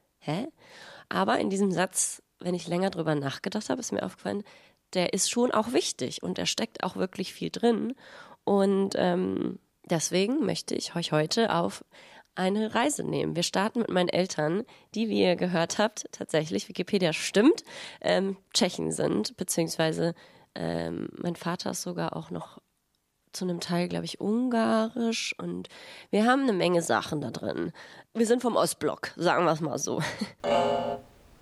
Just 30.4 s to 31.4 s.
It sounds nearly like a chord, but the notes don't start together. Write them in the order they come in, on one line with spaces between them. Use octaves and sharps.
E2 A#2 C#3 F3